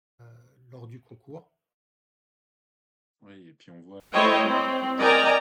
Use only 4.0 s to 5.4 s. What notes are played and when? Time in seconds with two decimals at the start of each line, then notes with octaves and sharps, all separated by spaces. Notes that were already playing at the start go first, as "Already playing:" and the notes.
4.11 A3 E4 C5 C#5 D#5 G5
4.46 C4
4.98 A#4 D5 D#5 G5 G#5 A#5